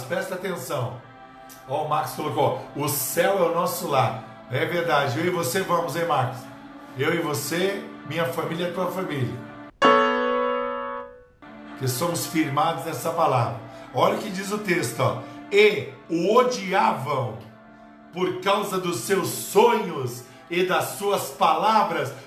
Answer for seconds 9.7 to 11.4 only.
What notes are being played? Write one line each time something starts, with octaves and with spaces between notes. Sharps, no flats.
B3 A4 B4 C#5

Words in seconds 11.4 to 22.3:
Que somos firmados nessa palavra. Olha o que diz o texto, ó. E o odiavam por causa dos seus sonhos e das suas palavras.